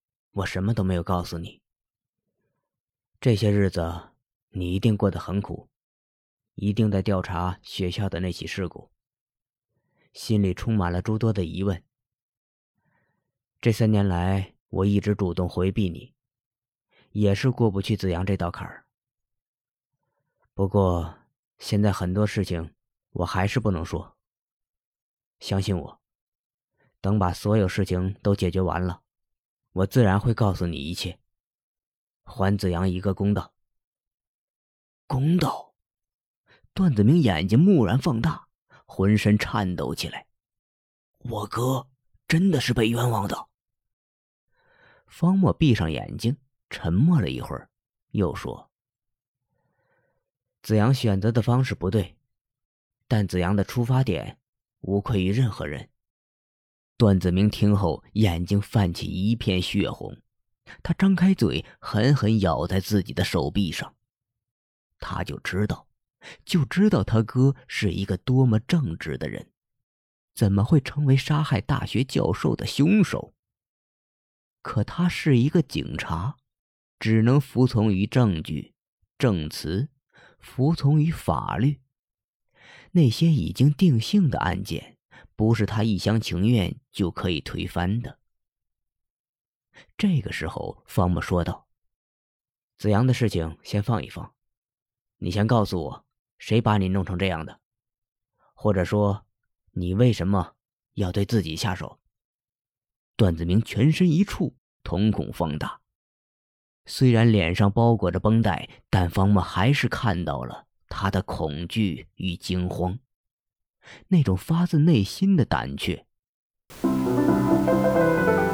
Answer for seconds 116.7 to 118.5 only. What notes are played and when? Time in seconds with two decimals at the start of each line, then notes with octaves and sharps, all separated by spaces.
116.84 C2 C4
117.06 B2
117.17 D4
117.28 C2
117.47 E4
117.51 C2 D4
117.68 C2 C5
117.84 C5
117.95 E3 C5
118.01 B4
118.18 F#2 B4
118.27 A4
118.37 G4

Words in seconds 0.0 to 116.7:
我什么都没有告诉你。这些日子你一定过得很苦，一定在调查学校的那起事故，心里充满了诸多的疑问。这三年来，我一直主动回避你，也是过不去子阳这道坎儿。”不过，现在很多事情我还是不能说。相信我，等把所有事情都解决完了，我自然会告诉你一切，还子阳一个公道。公道！段子明眼睛蓦然放大，浑身颤抖起来。我哥真的是被冤枉的。方墨闭上眼睛，沉默了一会儿，又说。子阳选择的方式不对，但子阳的出发点无愧于任何人。段子明听后，眼睛泛起一片血红，他张开嘴，狠狠咬在自己的手臂上。他就知道，就知道他哥是一个多么正直的人，怎么会成为杀害大学教授的凶手？可他是一个警察，只能服从于证据、证词。服从于法律，那些已经定性的案件，不是他一厢情愿就可以推翻的。这个时候，方木说道：“子阳的事情先放一放，你先告诉我，谁把你弄成这样的？或者说，你为什么要对自己下手？”段子明全身一触，瞳孔放大。虽然脸上包裹着绷带，但方木还是看到了他的恐惧与惊慌，那种发自内心的胆怯。